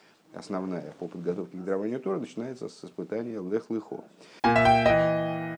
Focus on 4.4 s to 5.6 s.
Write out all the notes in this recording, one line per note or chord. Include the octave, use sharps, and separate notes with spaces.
A#2 G#5
E5
G5
E3 D#5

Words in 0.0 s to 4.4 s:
основная по подготовке к дарованию Тора начинается с испытания Лех-Лехо.